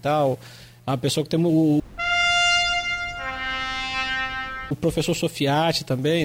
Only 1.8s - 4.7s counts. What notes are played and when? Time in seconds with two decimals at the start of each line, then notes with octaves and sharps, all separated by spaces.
1.99 F5
3.20 C4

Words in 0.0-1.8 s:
tal. É Uma pessoa que tem o,